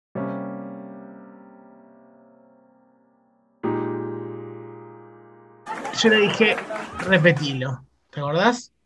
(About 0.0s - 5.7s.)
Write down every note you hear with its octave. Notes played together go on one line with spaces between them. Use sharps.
C3 G3 A#3 C#4
A#2 G#3 D#4 G4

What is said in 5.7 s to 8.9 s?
yo le dije, repetilo. ¿Te acordás?